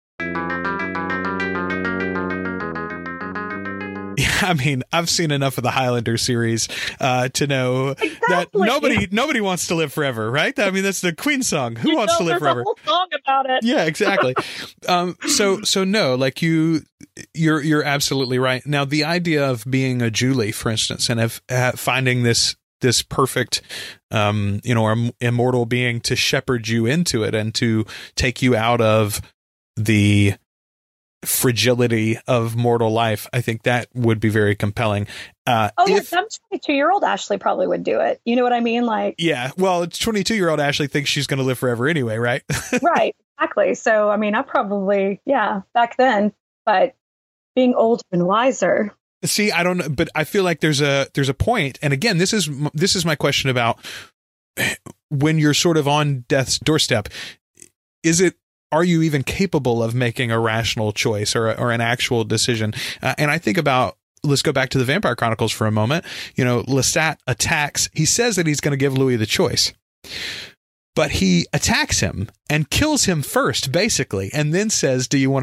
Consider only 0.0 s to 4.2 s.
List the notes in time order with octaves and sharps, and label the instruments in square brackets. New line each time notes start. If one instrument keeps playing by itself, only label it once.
[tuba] F2 [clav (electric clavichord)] E4
[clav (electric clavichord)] E3
C4
G3
[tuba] F#2 [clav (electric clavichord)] E4
[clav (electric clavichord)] E3
C4
G3
G4
F3
D#4
A#3
G4
F3
D#4
A#3
[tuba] E2 [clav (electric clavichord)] G#3
[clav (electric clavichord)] G#3
[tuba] F2 [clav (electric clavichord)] D#4
[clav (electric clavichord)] C4
[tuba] F#2 [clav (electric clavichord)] G#3
[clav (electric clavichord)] G#3
[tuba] G2 [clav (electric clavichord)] D#4
[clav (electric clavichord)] C4
G#4
G#3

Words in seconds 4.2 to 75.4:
I mean, I've seen enough of the Highlander series uh, to know exactly. that nobody nobody wants to live forever, right? I mean, that's the Queen song. Who you wants know, to live forever? song about it. Yeah, exactly. um, so so no, like you, you're you're absolutely right. Now, the idea of being a Julie, for instance, and of uh, finding this this perfect, um, you know, immortal being to shepherd you into it and to take you out of the fragility of mortal life, I think that would be very compelling. Uh, oh, yeah, some 22 year old Ashley probably would do it. You know what I mean? Like, yeah, well, 22 year old Ashley thinks she's going to live forever anyway, right? right, exactly. So, I mean, I probably, yeah, back then, but being older and wiser. See, I don't know, but I feel like there's a there's a point, and again, this is this is my question about when you're sort of on death's doorstep. Is it are you even capable of making a rational choice or, or an actual decision? Uh, and I think about let's go back to the Vampire Chronicles for a moment. You know, Lestat attacks. He says that he's going to give Louis the choice, but he attacks him and kills him first, basically, and then says, "Do you want